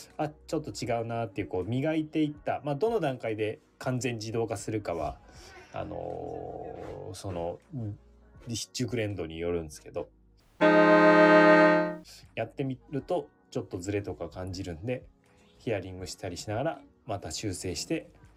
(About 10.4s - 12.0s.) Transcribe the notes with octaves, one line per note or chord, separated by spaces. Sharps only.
F3 G#3 D#4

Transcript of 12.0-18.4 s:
やってみると、ちょっとズレとか感じるんで、ヒアリングしたりしながら、また修正して、